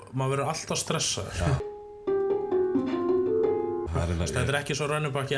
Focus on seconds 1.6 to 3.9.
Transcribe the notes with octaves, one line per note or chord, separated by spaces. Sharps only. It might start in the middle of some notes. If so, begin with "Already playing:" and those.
Already playing: G#4
G4
G#4
F#4
C4
F4
F#4
A4
G#4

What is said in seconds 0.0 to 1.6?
maður verður alltaf stressað